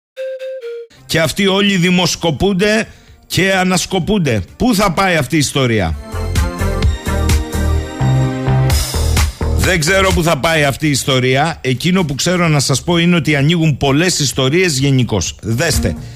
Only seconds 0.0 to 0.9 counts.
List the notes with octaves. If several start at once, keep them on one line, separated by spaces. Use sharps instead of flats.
C5
C5
A#4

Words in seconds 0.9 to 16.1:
και αυτοί όλοι δημοσκοπούνται και ανασκοπούνται. Πού θα πάει αυτή η ιστορία; Δεν ξέρω που θα πάει αυτή η ιστορία. Εκείνο που ξέρω να σας πω είναι ότι ανοίγουν πολλές ιστορίες γενικώς. Δέστε.